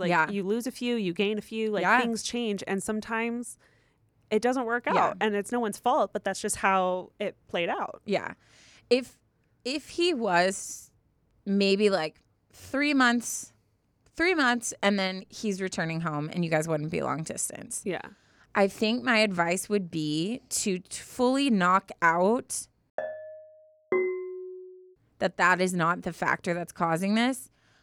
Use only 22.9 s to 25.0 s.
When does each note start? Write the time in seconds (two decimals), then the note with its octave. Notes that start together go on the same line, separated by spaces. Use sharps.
22.98 D#5
23.92 F#4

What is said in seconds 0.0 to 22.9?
Like Yeah. you lose a few, you gain a few, like Yeah. things change and sometimes it doesn't work out. Yeah. And it's no one's fault, but that's just how it played out. Yeah. If if he was maybe like 3 months 3 months and then he's returning home and you guys wouldn't be long distance. Yeah. I think my advice would be to t- fully knock out